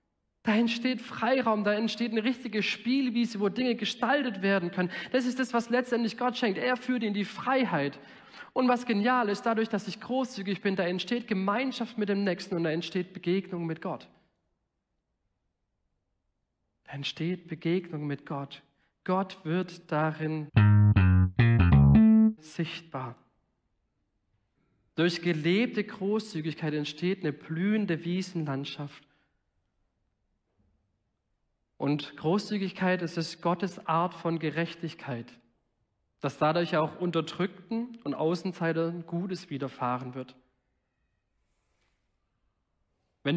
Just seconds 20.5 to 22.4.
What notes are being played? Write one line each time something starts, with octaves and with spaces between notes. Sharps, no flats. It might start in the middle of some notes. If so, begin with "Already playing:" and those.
G#2
F#2
A#2
F2
C#2
A3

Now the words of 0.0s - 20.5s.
Da entsteht Freiraum, da entsteht eine richtige Spielwiese, wo Dinge gestaltet werden können. Das ist das, was letztendlich Gott schenkt. Er führt in die Freiheit. Und was genial ist, dadurch, dass ich großzügig bin, da entsteht Gemeinschaft mit dem Nächsten und da entsteht Begegnung mit Gott. Da entsteht Begegnung mit Gott. Gott wird darin